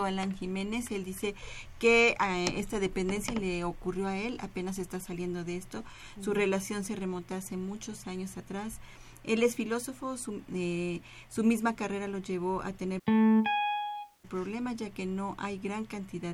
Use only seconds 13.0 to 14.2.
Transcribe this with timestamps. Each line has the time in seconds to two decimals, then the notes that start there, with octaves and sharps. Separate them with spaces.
13.08 A3
13.46 G#5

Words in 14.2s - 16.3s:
problemas ya que no hay gran cantidad